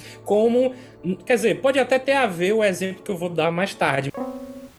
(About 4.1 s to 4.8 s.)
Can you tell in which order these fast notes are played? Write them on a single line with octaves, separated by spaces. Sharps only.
C#5 B3 C4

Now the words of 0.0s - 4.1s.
Como. Quer dizer, pode até ter a ver o exemplo que eu vou dar mais tarde,